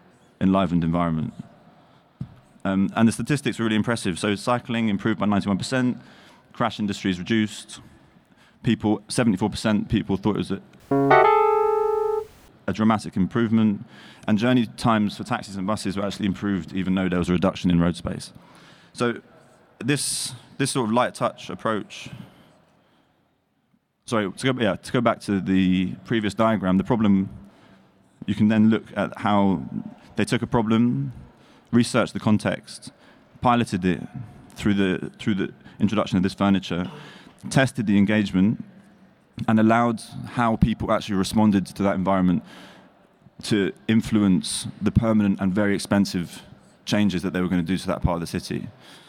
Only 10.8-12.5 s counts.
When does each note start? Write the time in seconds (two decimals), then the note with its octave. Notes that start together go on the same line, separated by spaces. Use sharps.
10.91 C#3
11.10 F#4 G4 A4 D#5 E5 F#5
11.24 G#4 A4